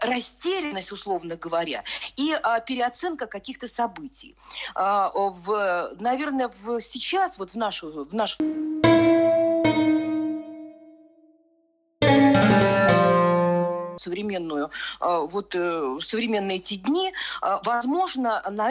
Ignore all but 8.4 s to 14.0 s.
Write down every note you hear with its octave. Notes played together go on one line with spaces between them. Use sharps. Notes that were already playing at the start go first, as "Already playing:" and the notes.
Already playing: D#4
E4
D#4
D4
C#4
G3
G#3
G3
G3
F3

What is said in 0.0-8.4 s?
растерянность, условно говоря, и а, переоценка каких-то событий. А, в, наверное, в, сейчас, вот в нашу, в нашу